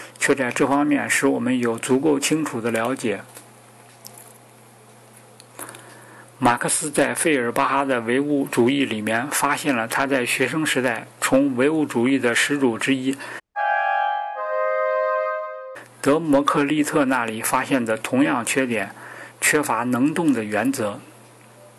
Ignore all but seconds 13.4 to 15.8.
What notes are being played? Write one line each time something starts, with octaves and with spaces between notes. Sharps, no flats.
D5 E5 F5 G5 G#5
C5 D#5